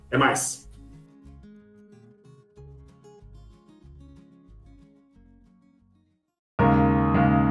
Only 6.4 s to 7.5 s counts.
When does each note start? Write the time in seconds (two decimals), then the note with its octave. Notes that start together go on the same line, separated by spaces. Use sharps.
6.59 D#2 C#3 G#3 A#4
7.14 D#2 C#3 G#3